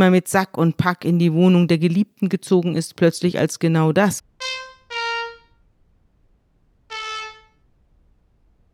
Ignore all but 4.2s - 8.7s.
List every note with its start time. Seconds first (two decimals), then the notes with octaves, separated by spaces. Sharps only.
4.41 C5
4.91 A#4
6.91 A4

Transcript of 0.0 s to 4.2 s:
er mit Sack und Pack in die Wohnung der Geliebten gezogen ist, plötzlich als genau das